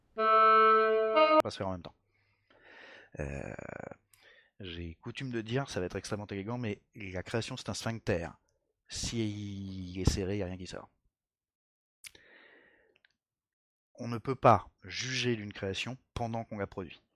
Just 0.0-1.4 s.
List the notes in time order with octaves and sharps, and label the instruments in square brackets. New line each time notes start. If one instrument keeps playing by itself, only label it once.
[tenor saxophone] A3
D#4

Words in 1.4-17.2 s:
pas se faire en même temps. Euh, j'ai coutume de dire, ça va être extrêmement élégant, mais la création c'est un sphincter. Si il est serré, il n'y a rien qui sort. on ne peut pas juger d'une création pendant qu'on la produit.